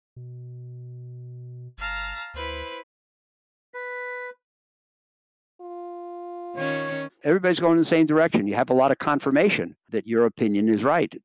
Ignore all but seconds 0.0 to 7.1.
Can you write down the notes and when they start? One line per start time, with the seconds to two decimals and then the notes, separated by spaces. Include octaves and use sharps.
0.16 B2
1.78 G1 F5 A5 A#5
2.34 D2 E4 B4 C5
3.74 B4 B6
5.61 F4
6.56 D#3 C#4 C#5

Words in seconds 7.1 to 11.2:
Everybody's going in the same direction. You have a lot of confirmation that your opinion is right.